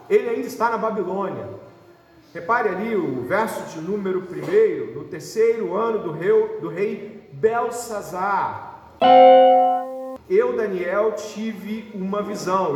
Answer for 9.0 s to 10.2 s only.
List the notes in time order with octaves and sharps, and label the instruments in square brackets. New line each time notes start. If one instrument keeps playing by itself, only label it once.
[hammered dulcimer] C4 [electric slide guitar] E5 F#5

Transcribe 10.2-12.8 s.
Eu, Daniel, tive uma visão.